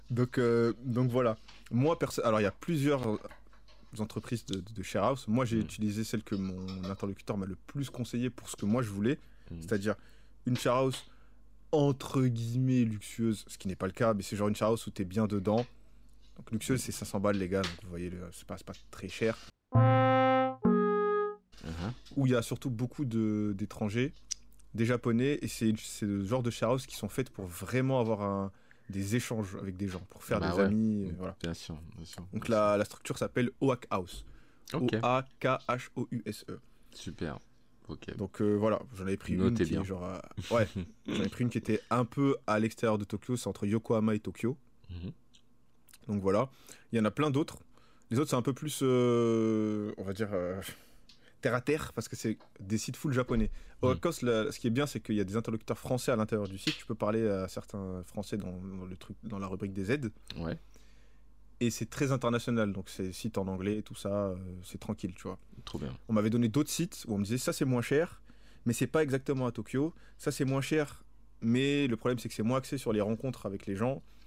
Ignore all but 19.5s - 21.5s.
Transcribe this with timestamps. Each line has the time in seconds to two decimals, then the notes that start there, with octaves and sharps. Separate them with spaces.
19.75 A#2 C4
20.65 F#3 A#3 G#4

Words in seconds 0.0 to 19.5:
Donc, euh, donc voilà. Moi, perso... alors il y a plusieurs entreprises de, de, share house. Moi, j'ai hmm. utilisé celle que mon interlocuteur m'a le plus conseillé pour ce que moi je voulais, hmm. c'est-à-dire une share house entre guillemets luxueuse, ce qui n'est pas le cas, mais c'est genre une share house où tu es bien dedans. Donc luxueuse, c'est 500 balles les gars, donc vous voyez, c'est pas, pas très cher.